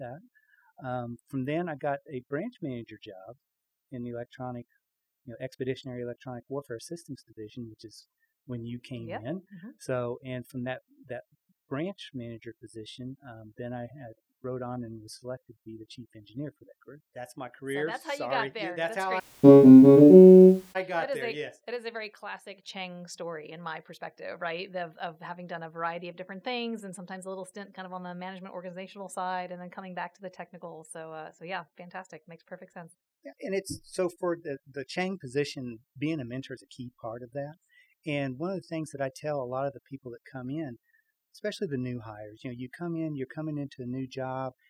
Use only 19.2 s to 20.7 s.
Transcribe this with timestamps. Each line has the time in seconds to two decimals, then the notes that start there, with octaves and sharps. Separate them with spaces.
19.44 C#3
19.63 C3
19.83 C#3
19.97 D3
20.10 F#3